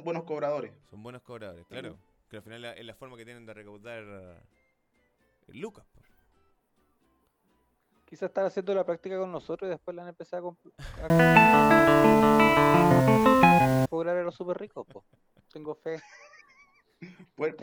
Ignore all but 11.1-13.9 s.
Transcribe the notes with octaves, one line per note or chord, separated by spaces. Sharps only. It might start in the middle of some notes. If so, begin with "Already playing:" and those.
Already playing: E3
B3
A3 A5
D3
E4
D3
A3
D3
E4
D3
F3
C3
A3
C4
F3 G#5
C3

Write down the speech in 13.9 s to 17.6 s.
cobrar a los súper ricos, po. Tengo fe. Puede,